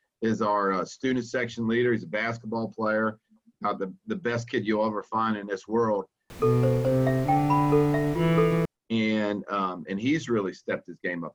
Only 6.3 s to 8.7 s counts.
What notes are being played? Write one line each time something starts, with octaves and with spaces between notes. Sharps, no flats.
B2 A4
C5
C3 C5
E5
D3 G5
B5
A4
E5
E3 F4
A4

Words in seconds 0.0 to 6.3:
is our uh, student section leader. He's a basketball player, uh, the the best kid you'll ever find in this world,